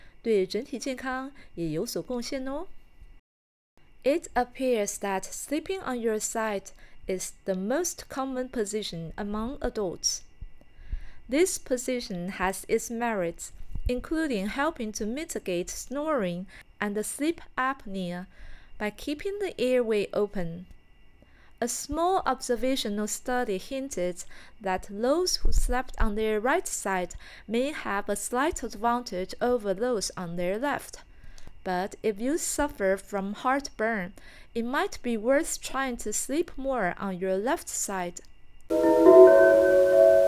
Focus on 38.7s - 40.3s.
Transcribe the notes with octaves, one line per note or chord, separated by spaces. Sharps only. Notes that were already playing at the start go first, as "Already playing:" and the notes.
Already playing: E4 G#4 B4 D#5
E4
F#4 E5
C#5
C#5
C#5
C#5 E5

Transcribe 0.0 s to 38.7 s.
对整体健康也有所贡献哦。It appears that sleeping on your side is the most common position among adults. This position has its merits, including helping to mitigate snoring and sleep apnea by keeping the airway open. A small observational study hinted that those who slept on their right side may have a slight advantage over those on their left. But if you suffer from heartburn, it might be worth trying to sleep more on your left side.